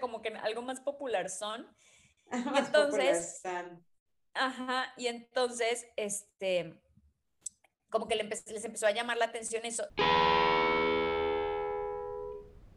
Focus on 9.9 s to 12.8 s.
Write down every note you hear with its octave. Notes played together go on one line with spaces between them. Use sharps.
G#4 B4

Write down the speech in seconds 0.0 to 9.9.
como que algo más popular son. y entonces, ajá, y entonces, este, como que les empezó a llamar la atención eso,